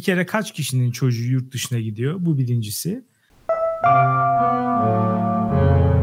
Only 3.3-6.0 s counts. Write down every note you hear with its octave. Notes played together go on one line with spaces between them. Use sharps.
E5
C3 F5 D6
B3
A2 F#3 A3
F2 A#2 C#3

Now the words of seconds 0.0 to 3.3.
kere kaç kişinin çocuğu yurt dışına gidiyor? Bu birincisi.